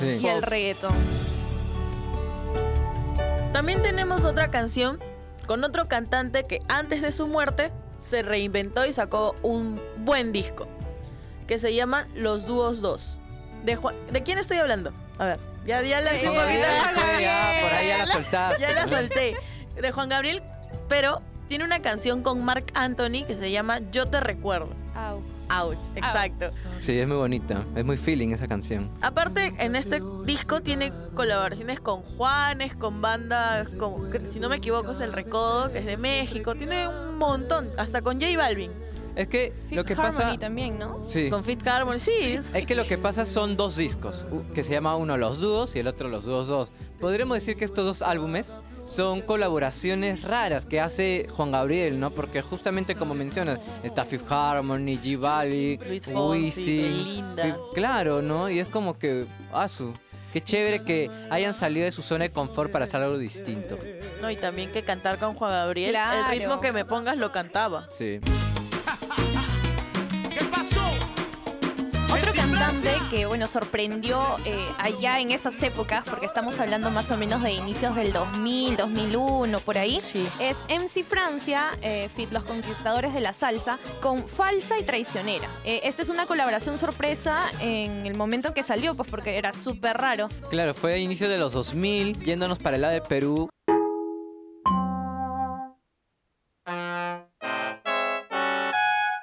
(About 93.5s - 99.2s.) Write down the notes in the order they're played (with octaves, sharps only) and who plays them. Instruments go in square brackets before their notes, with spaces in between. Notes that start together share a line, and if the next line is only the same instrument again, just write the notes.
[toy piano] E4 [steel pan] G#4
[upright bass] E2 F#3 [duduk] C4 [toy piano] C6
[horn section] F3
A2 C3 C4 D#5
G#3 C4 C#5 E5
G3 C#4 F#4 A4
F#5 G#5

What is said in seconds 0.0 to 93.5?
Sí. y al reggaetón. También tenemos otra canción con otro cantante que antes de su muerte se reinventó y sacó un buen disco que se llama Los Dúos 2. ¿De, Juan- ¿De quién estoy hablando? A ver, ya, ya la hice un poquito. Ya, por ahí ya la soltaste. Ya la solté. De Juan Gabriel, pero tiene una canción con Mark Anthony que se llama Yo te recuerdo. Au. Ouch, exacto. Sí, es muy bonita. Es muy feeling esa canción. Aparte, en este disco tiene colaboraciones con Juanes, con bandas, con, que si no me equivoco es El Recodo, que es de México. Tiene un montón, hasta con J Balvin. Es que lo que Harmony pasa. también, ¿no? Sí. Con Fit Harmony, sí. es- que lo que pasa son dos discos, que se llama uno Los Dúos y el otro Los Dúos 2. Podríamos decir que estos dos álbumes son colaboraciones raras que hace Juan Gabriel, ¿no? Porque justamente como mencionas, está Fifth Harmony, G Valley. Fif- claro, ¿no? Y es como que, asu, qué chévere que hayan salido de su zona de confort para hacer algo distinto. No, y también que cantar con Juan Gabriel. Claro. El ritmo que me pongas lo cantaba. Sí. 哈 哈 cantante que, bueno, sorprendió eh, allá en esas épocas, porque estamos hablando más o menos de inicios del 2000, 2001, por ahí, Sí. es MC Francia, eh, Fit Los Conquistadores de la Salsa, con Falsa y Traicionera. Eh, esta es una colaboración sorpresa en el momento en que salió, pues porque era súper raro. Claro, fue a inicio de los 2000, yéndonos para el lado de Perú.